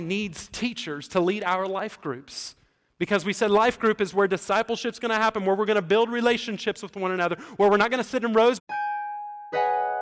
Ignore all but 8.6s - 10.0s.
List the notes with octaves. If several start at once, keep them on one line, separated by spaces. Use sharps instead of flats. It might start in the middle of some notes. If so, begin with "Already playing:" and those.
G#5 G6 D7
G#4 B4 C#5 D#5 F#5 G#5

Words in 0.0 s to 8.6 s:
needs teachers to lead our life groups. Because we said life group is where discipleship's going to happen, where we're going to build relationships with one another, where we're not going to sit in rows